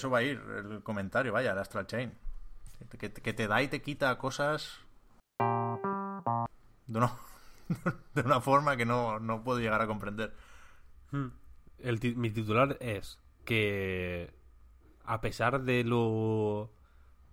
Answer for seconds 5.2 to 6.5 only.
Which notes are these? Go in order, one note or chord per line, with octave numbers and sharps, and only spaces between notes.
A#2 G4
G3
A#2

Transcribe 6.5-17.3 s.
de una, de una forma que no, no puedo llegar a comprender. Hmm. El, mi titular es que a pesar de lo